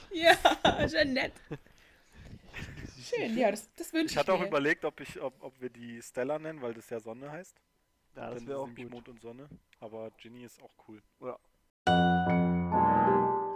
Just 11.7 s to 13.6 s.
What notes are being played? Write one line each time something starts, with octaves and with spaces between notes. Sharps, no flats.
F2 F#5
F2 C#7
B1 A#2 G#3 A5
G4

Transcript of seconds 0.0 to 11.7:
Ja, Jeanette. Schön, ja, das, das wünsche ich Ich hatte auch mir. überlegt, ob, ich, ob, ob wir die Stella nennen, weil das ja Sonne heißt. Ja, das Dann wäre ist auch nämlich gut. Mond und Sonne. Aber Ginny ist auch cool.